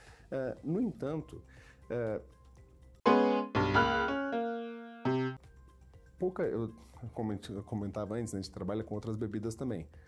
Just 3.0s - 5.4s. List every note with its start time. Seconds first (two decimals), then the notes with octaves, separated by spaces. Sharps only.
3.06 G#3 B3 C#4 G#4 B4 C6
3.55 B1 G2
3.74 C#2 A#3 B5 F6 F#6
4.08 C#4
4.32 A#3
5.05 C3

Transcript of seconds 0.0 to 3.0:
É, no entanto, é,